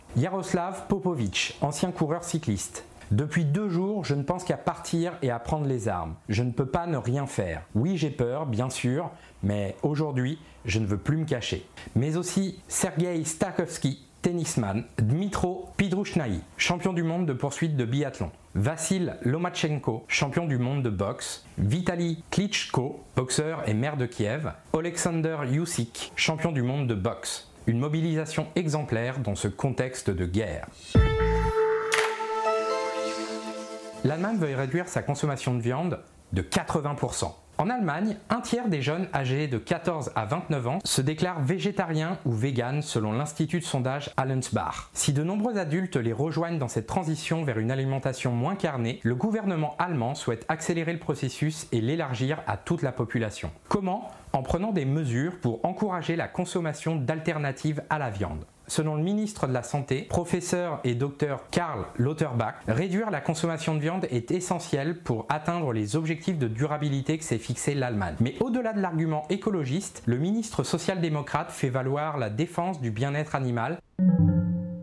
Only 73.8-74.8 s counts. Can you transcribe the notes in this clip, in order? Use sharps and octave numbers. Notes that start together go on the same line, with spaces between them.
F#3
E3
G2
F3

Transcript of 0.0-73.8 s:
Yaroslav Popovic, ancien coureur cycliste. Depuis deux jours, je ne pense qu'à partir et à prendre les armes. Je ne peux pas ne rien faire. Oui, j'ai peur, bien sûr, mais aujourd'hui, je ne veux plus me cacher. Mais aussi Sergei Stakovski, tennisman, Dmitro Pidrushnaï, champion du monde de poursuite de biathlon, Vassil Lomachenko, champion du monde de boxe, Vitaly Klitschko, boxeur et maire de Kiev, Alexander Yusik, champion du monde de boxe. Une mobilisation exemplaire dans ce contexte de guerre. L'Allemagne veut réduire sa consommation de viande de 80%. En Allemagne, un tiers des jeunes âgés de 14 à 29 ans se déclarent végétariens ou véganes selon l'institut de sondage Allensbach. Si de nombreux adultes les rejoignent dans cette transition vers une alimentation moins carnée, le gouvernement allemand souhaite accélérer le processus et l'élargir à toute la population. Comment? En prenant des mesures pour encourager la consommation d'alternatives à la viande. Selon le ministre de la Santé, professeur et docteur Karl Lauterbach, réduire la consommation de viande est essentiel pour atteindre les objectifs de durabilité que s'est fixé l'Allemagne. Mais au-delà de l'argument écologiste, le ministre social-démocrate fait valoir la défense du bien-être animal